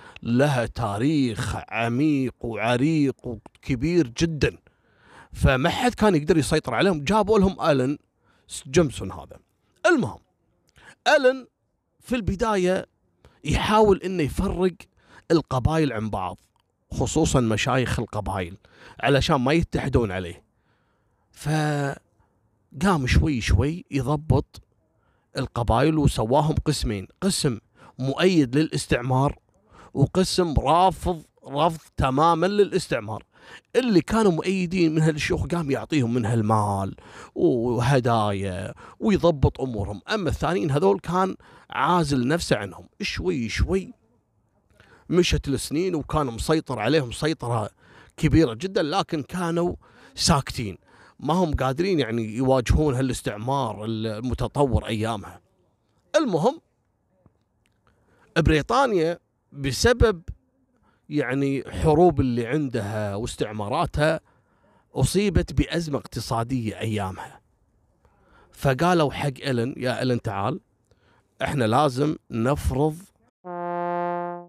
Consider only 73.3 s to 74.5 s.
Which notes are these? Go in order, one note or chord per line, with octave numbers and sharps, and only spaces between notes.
F3